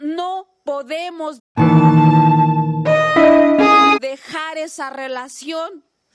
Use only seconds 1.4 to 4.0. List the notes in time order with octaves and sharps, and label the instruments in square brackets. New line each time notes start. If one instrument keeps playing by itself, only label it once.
[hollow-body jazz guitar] A#2 D#3 E3 [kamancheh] A5
[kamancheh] D#5
[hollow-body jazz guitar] D4 E4 E5
[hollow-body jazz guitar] C#4 [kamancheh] G#4 D#6